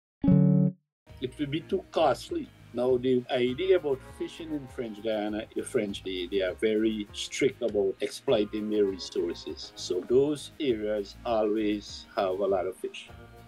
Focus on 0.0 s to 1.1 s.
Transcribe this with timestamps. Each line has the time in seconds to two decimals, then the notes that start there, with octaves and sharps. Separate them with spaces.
0.24 C#4
0.28 F#3
0.31 D3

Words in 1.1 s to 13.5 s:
It would be too costly. Now, the idea about fishing in French Guyana, the French, they, they are very strict about exploiting their resources. So those areas always have a lot of fish.